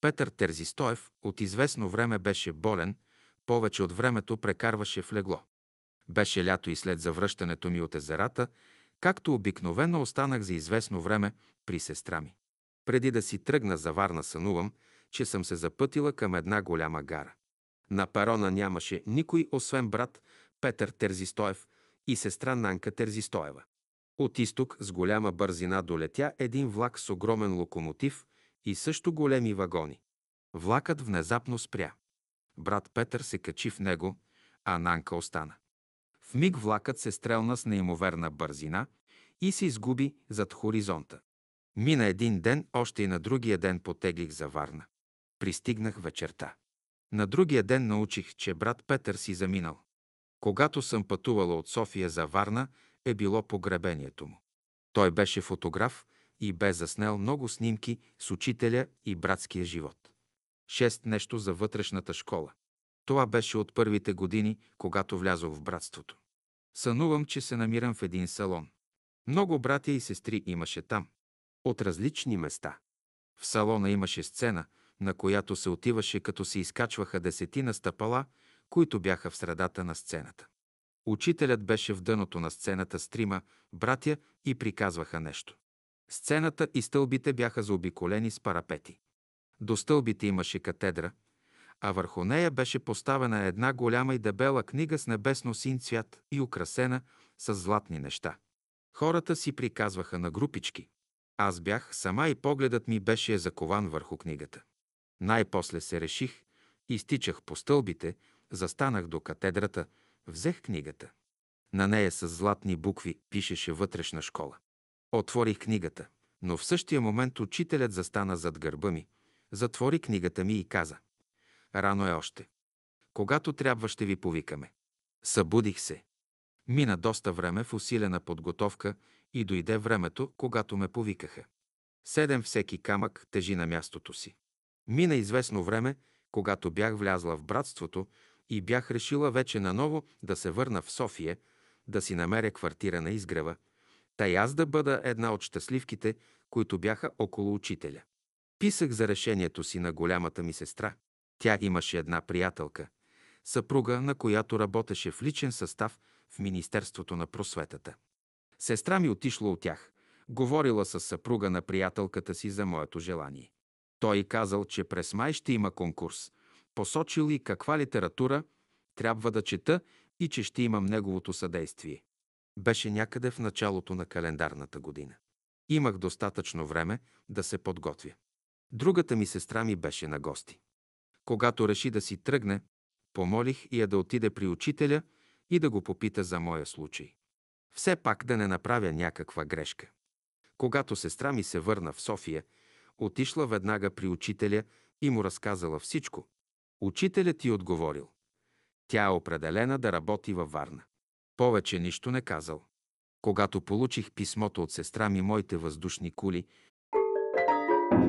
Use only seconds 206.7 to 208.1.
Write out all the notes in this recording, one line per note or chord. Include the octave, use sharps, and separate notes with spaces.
G4 A4 A5
D5
A4 C5 D5 F5 B6
D4 D5 A#5 D#6
F4 G#4 C#5
B1 F2 G#2